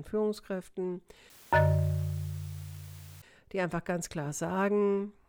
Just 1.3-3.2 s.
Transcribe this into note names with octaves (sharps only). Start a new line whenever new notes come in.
F#2 D3 D#5 A6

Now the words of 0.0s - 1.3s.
Führungskräften,